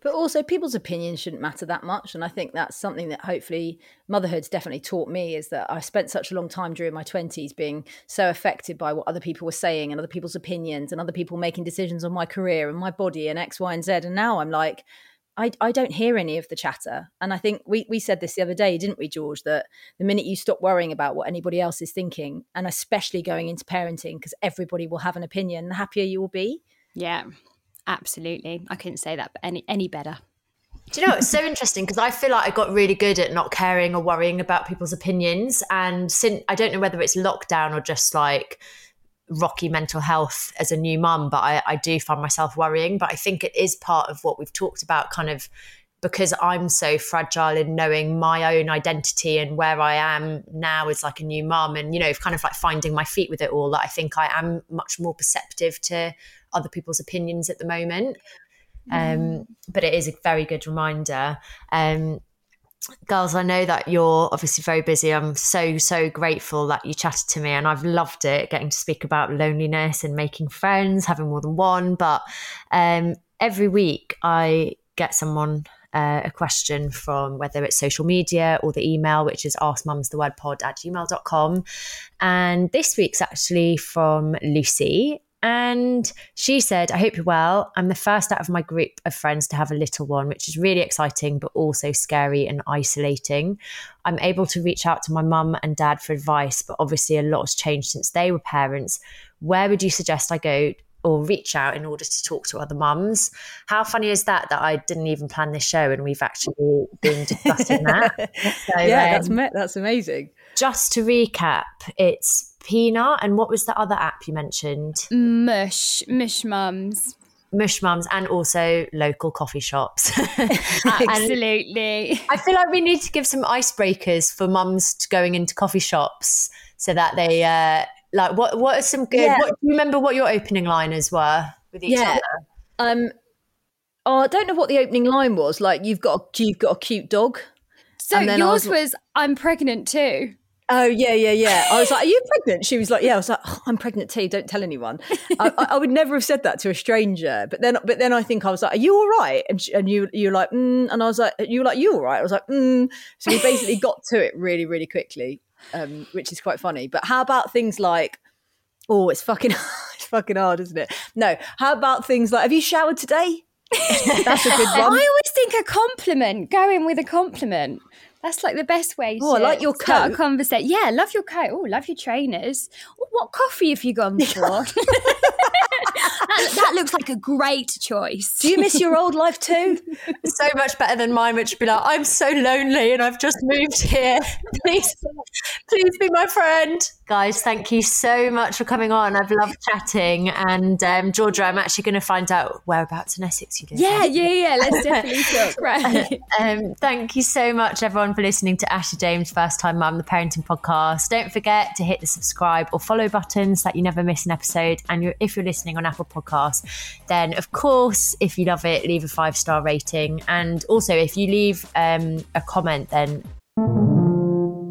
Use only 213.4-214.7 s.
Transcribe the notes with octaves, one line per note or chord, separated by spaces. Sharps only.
A3
A#2
G#3
D3
F3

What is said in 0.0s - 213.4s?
But also, people's opinions shouldn't matter that much. And I think that's something that hopefully motherhood's definitely taught me is that I spent such a long time during my 20s being so affected by what other people were saying and other people's opinions and other people making decisions on my career and my body and X, Y, and Z. And now I'm like, I, I don't hear any of the chatter. And I think we, we said this the other day, didn't we, George, that the minute you stop worrying about what anybody else is thinking, and especially going into parenting, because everybody will have an opinion, the happier you will be. Yeah, absolutely. I couldn't say that any, any better. Do you know it's so interesting because I feel like I got really good at not caring or worrying about people's opinions. And since I don't know whether it's lockdown or just like rocky mental health as a new mum, but I, I do find myself worrying. But I think it is part of what we've talked about, kind of because I'm so fragile in knowing my own identity and where I am now as like a new mum and, you know, kind of like finding my feet with it all, that I think I am much more perceptive to other people's opinions at the moment. Mm. Um, but it is a very good reminder. Um, girls, I know that you're obviously very busy. I'm so, so grateful that you chatted to me and I've loved it getting to speak about loneliness and making friends, having more than one. But um, every week I get someone uh, a question from whether it's social media or the email, which is askmumsthewordpod at gmail.com. And this week's actually from Lucy. And she said, I hope you're well. I'm the first out of my group of friends to have a little one, which is really exciting, but also scary and isolating. I'm able to reach out to my mum and dad for advice, but obviously a lot has changed since they were parents. Where would you suggest I go or reach out in order to talk to other mums? How funny is that that I didn't even plan this show and we've actually been discussing that? So, yeah, um, that's, that's amazing. Just to recap, it's Peanut, and what was the other app you mentioned? Mush, Mush Mums. Mush Mums and also local coffee shops. Absolutely. I feel like we need to give some icebreakers for mums going into coffee shops so that they uh, like what what are some good yeah. what, do you remember what your opening liners were with each yeah. other? Um oh, I don't know what the opening line was. Like you've got a, you've got a cute dog. So yours was, was I'm pregnant too. Oh yeah, yeah, yeah. I was like, "Are you pregnant?" She was like, "Yeah." I was like, oh, "I'm pregnant too. Don't tell anyone." I, I, would never have said that to a stranger. But then, but then I think I was like, "Are you all right?" And she, and you you're like, mm, and I was like, "You were like, you all right?" I was like, mm. "So we basically got to it really, really quickly, um, which is quite funny." But how about things like, "Oh, it's fucking, it's fucking hard, isn't it?" No. How about things like, "Have you showered today?" That's a good one. I always think a compliment. Go in with a compliment. That's like the best way oh, to I like your start coat. a conversation. Yeah, love your coat. Oh, love your trainers. What coffee have you gone for? That, that, looks like a great choice. Do you miss your old life too? so much better than mine, which would be like, I'm so lonely and I've just moved here. Please, please be my friend. Guys, thank you so much for coming on. I've loved chatting. And um, Georgia, I'm actually going to find out whereabouts in Essex you live. Yeah, yeah, yeah. Let's definitely talk. Right. Um, thank you so much, everyone, for listening to Ashley James First Time Mum, the parenting podcast. Don't forget to hit the subscribe or follow button so that you never miss an episode. And you're, if you're listening on Apple Podcasts, then of course, if you love it, leave a five star rating. And also, if you leave um, a comment, then